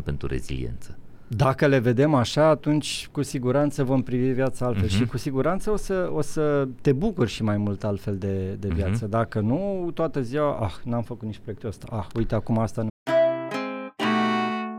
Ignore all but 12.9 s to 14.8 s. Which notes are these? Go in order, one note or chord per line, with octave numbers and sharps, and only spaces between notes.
C3 E4 E5
G#3 C4
B2 A3 D#4 F#4 G4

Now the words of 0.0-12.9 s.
pentru reziliență. Dacă le vedem așa, atunci cu siguranță vom privi viața altfel uh-huh. și cu siguranță o să, o să te bucuri și mai mult altfel de, de viață. Uh-huh. Dacă nu, toată ziua, ah, n-am făcut nici proiectul ăsta, ah, uite, acum asta nu